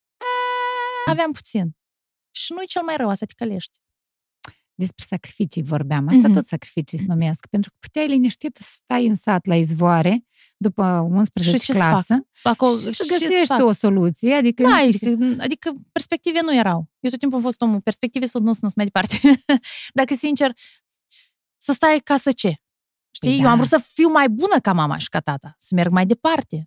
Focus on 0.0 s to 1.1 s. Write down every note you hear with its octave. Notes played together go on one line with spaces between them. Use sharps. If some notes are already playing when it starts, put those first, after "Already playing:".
B4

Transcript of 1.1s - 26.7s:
aveam puțin. Și nu-i cel mai rău, asta te călești. Despre sacrificii vorbeam. Asta Mhm. tot sacrificii se numesc. Pentru că puteai liniștit să stai în sat la izvoare după 11 Și ce să clasă Acolo, și să ce găsești fac? o soluție. Adică, Da, nu știu, adică, adică perspective nu erau. Eu tot timpul am fost omul, perspective sunt nu, sunt mai departe. Dacă, sincer, să stai ca să ce? Știi? Păi Eu da. am vrut să fiu mai bună ca mama și ca tata, să merg mai departe,